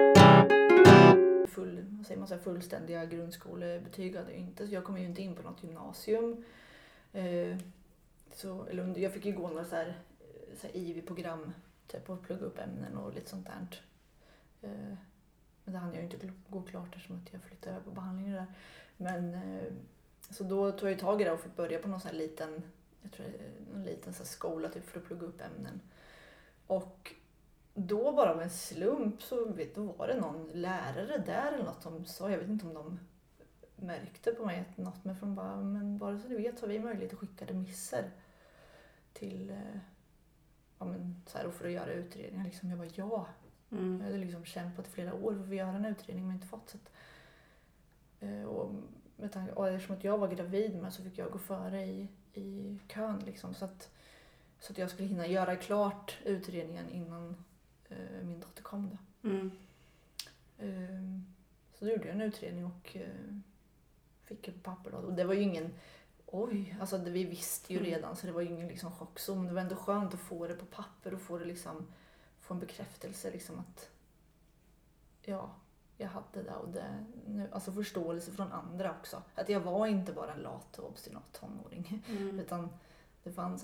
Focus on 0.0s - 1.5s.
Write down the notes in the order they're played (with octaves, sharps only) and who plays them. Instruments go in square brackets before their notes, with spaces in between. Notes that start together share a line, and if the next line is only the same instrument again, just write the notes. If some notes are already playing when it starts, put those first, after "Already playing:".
Already playing: [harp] C#4 G#4
[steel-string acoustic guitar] C3 E3 G3
[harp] G#4
F4
F#4
[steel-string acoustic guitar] C3 E3 G3 B3 E4 [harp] G4